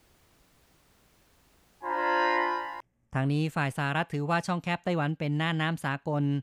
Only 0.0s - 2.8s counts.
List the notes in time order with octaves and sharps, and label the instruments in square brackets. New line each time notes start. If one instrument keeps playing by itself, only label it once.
[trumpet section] D4 F4 C5 G#5 A#5 B5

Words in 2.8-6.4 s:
ทางนี้ฝ่ายสหรัฐถือว่าช่องแคบไต้หวันเป็นหน้าน้ำสากล